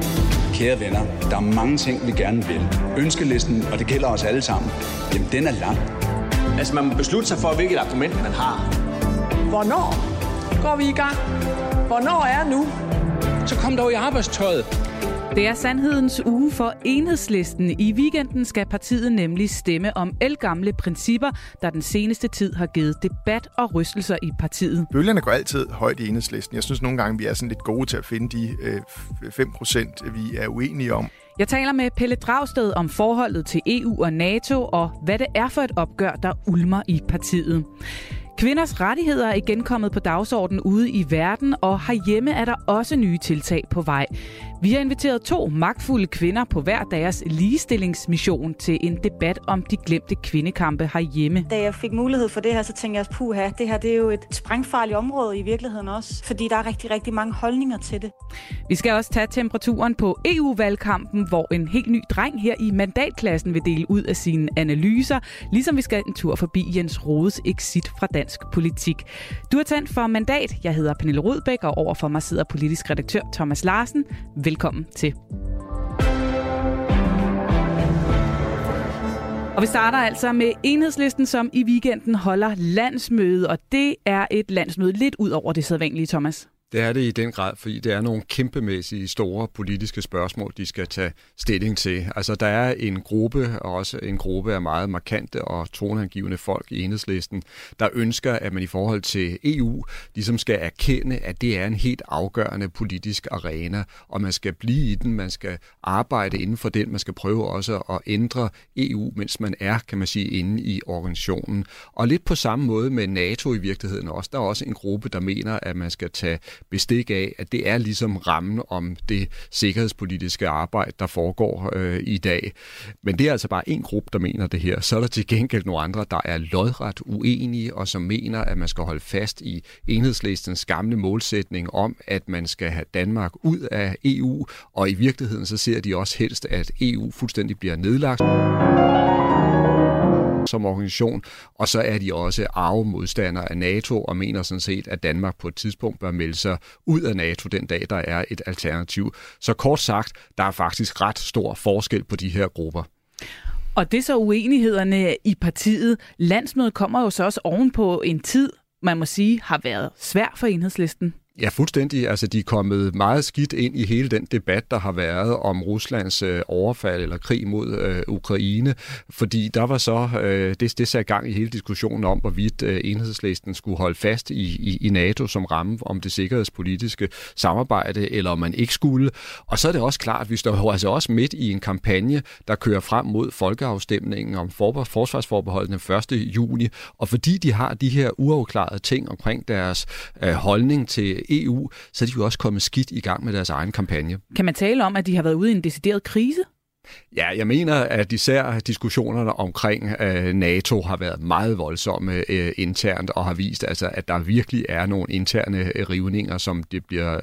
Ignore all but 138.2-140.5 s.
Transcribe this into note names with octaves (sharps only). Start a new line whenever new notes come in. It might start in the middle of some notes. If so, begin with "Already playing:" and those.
Already playing: G#1 G#2 D#3 F#3 B4
C#2 C#3 F3 C#5
F5
G#5
F#5
A#5
B5
D#2 D#3 F#3 A#5
G#5
C#5
B4
D#4
D#4
F1 F2 F3 F4